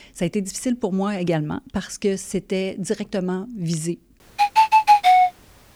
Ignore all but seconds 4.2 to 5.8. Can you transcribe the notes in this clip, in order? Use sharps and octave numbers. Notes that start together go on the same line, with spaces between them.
G#5
A5
A5
G#5
F#5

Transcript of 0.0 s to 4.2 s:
Ça a été difficile pour moi également parce que c'était directement visé